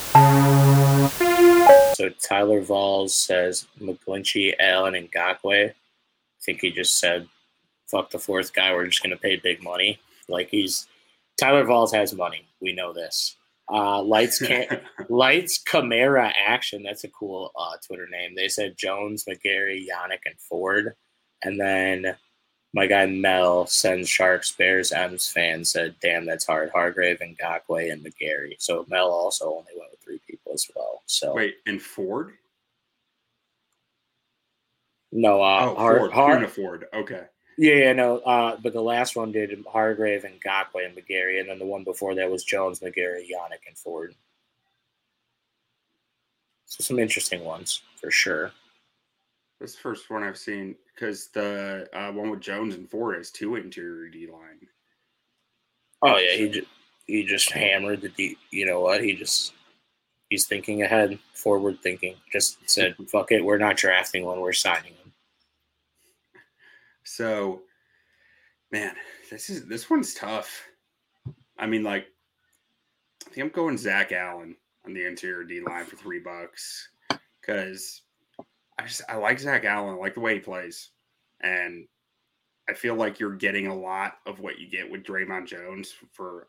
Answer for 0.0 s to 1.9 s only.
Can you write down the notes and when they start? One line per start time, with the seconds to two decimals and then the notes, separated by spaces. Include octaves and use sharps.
0.15 C#3 A5
1.20 F4
1.66 C#5 G#5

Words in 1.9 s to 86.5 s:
So Tyler Valls says McGlinchey, Allen, and Ngakoue. I think he just said, fuck the fourth guy. We're just going to pay big money. Like he's Tyler Valls has money. We know this. Uh, Lights can Lights Camara Action. That's a cool uh, Twitter name. They said Jones, McGary, Yannick, and Ford. And then my guy Mel sends Sharks, Bears, M's fans said, damn, that's hard. Hargrave and Gakwe and McGary. So Mel also only went with three people as well. So Wait, and Ford? no, uh, Oh, Har- Ford. Har- Kuna Ford. Okay. Yeah, yeah, no. Uh, but the last one did Hargrave and Gakwe and McGary, and then the one before that was Jones, McGary, Yannick, and Ford. So some interesting ones for sure. This the first one I've seen because the uh, one with Jones and Ford has two interior D line. Oh yeah, he just, he just hammered the deep. You know what? He just he's thinking ahead, forward thinking. Just said, "Fuck it, we're not drafting one. We're signing him." So, man, this is this one's tough. I mean, like, I think I'm going Zach Allen on the interior D line for three bucks because I just I like Zach Allen. I like the way he plays, and I feel like you're getting a lot of what you get with Dre'Mont Jones for